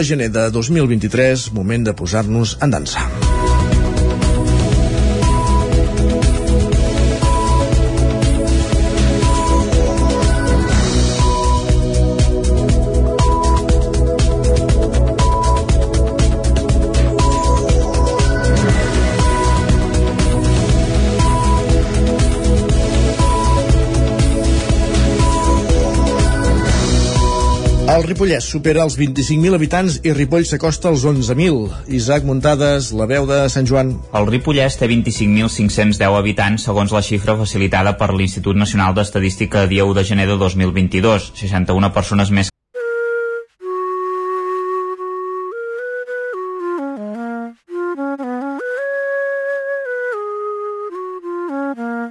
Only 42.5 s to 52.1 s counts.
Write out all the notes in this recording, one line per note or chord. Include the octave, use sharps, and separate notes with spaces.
B4
A#4
F#4
F#4
A#4
B4
B4
F#4
F4
C#4
G#3
A#3
F4
C#4
C#4
B3
C#4
B4
C#5
B4
G#4
F4
F#4
F4
C#4
A#3